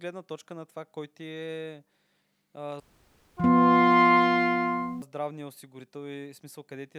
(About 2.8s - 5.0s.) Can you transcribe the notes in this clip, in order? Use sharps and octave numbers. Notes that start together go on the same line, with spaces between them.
F3 B3 F4 C6